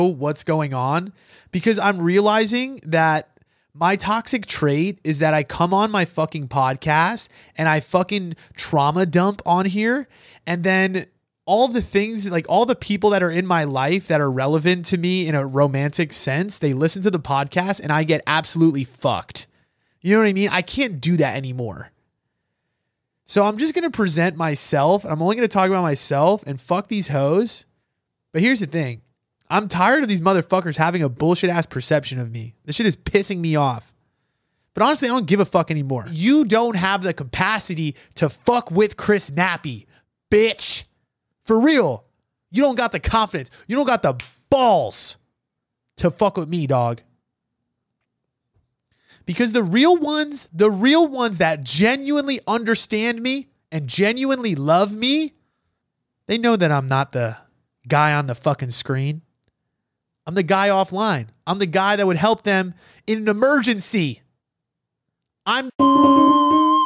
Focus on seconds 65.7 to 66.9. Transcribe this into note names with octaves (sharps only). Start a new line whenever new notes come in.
C#4 C6
D4
C#4
D#4
D4
D#4